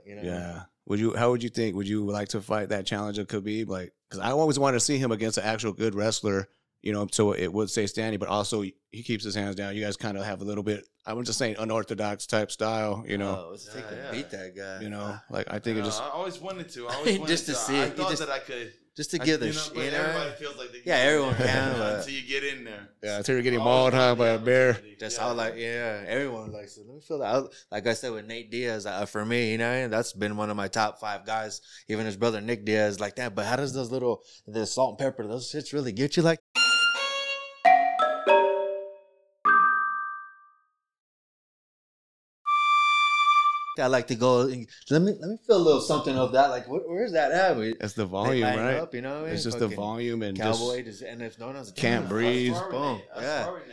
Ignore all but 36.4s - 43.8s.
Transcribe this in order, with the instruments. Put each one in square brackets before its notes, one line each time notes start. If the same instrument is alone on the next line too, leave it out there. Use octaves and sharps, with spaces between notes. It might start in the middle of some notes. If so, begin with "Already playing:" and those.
[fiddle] F6
C#5
[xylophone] F5 F#5 D7
D#5 E6
G4 C#5 D5 A#5
[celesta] D6 D#6 G6
[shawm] D6